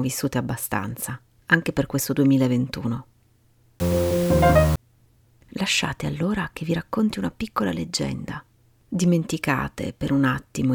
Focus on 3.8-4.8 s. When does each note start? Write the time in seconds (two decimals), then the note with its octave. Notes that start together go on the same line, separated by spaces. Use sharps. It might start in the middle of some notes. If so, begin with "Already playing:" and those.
Already playing: F2
3.92 F3
4.11 F3
4.30 D#2 C5
4.42 C5 F5
4.49 D#2
4.55 D#5